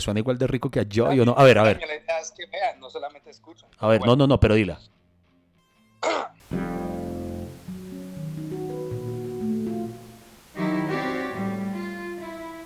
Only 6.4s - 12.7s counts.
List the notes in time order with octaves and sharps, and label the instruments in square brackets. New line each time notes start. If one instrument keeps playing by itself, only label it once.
[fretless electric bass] F1 F2 G3
[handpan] F#3
C#4
D#3
D#4
F#4
B4
A#2
F#4
F#4
A3
F4
[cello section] D#3 F#3 D#4 E4 G4
C4 F#4 G4 C#5 D5
A2 G3
F4
E4